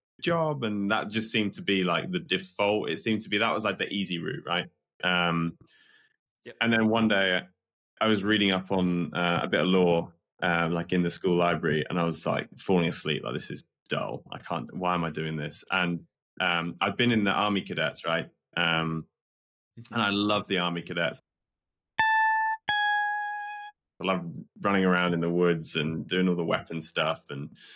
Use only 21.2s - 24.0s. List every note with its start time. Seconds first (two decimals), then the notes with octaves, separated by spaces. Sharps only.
21.99 A5
22.69 G#5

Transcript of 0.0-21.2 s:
job, and that just seemed to be like the default. It seemed to be that was like the easy route, right? Um, yep. And then one day, I was reading up on uh, a bit of law, uh, like in the school library, and I was like falling asleep. Like, this is dull. I can't. Why am I doing this? And um, I've been in the army cadets, right? Um, and I love the army cadets.